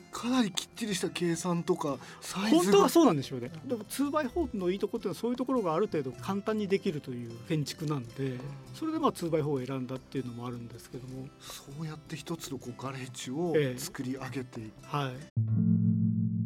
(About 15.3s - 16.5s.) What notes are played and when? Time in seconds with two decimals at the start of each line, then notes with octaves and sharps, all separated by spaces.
15.37 A2
15.57 F3 A3
15.76 A2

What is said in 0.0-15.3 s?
かなりきっちりした計算とかサイズが。本当はそうなんでしょうねでも 2x4 のいいとこっていうのはそういうところがある程度簡単にできるという建築なんで それでまあ 2x4 を選んだっていうのもあるんですけども。そうやって一つのこうガレージをええ作り上げていく、は